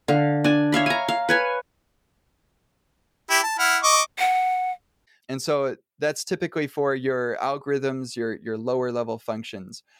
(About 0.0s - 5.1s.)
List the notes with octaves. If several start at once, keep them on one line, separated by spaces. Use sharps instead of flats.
D3 F5
D4 G#5
C#5 E5 F5 B5
G#5 A#5
F5
B4 C#5 G#5
E4 G4
A5
E4 F#5 F6
D#5 C#6 D6
F#5